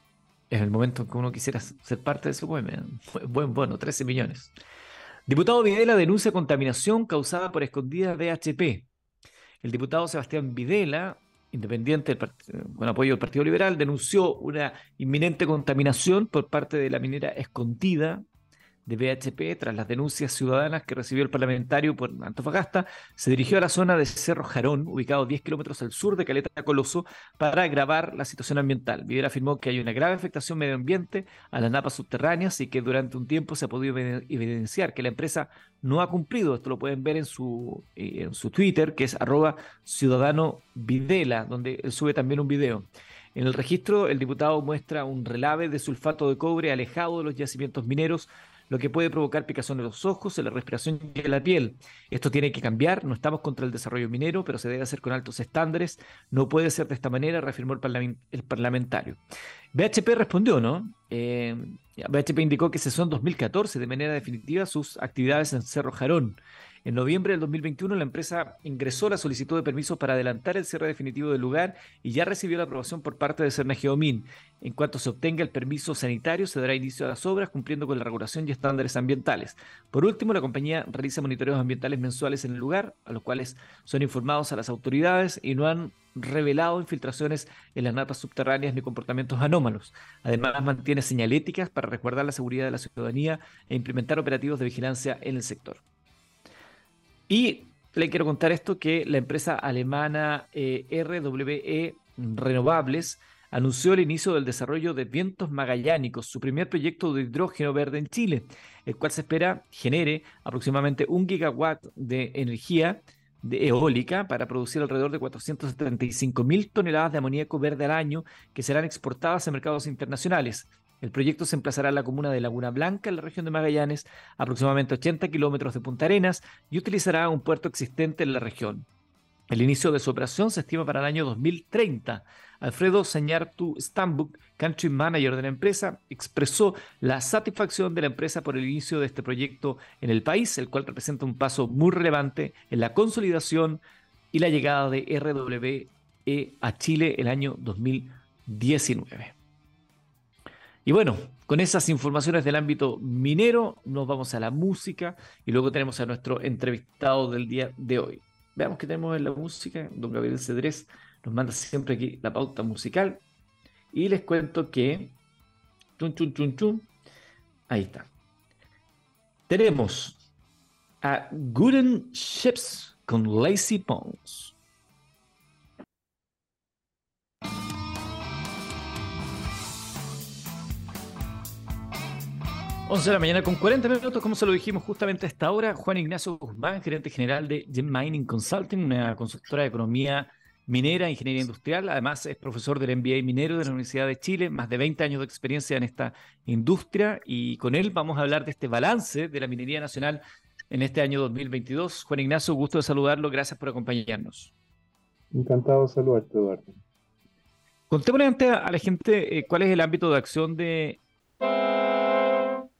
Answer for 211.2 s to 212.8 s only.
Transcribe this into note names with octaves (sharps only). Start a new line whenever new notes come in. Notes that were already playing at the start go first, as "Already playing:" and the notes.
G#3 B3 C4 C5 E5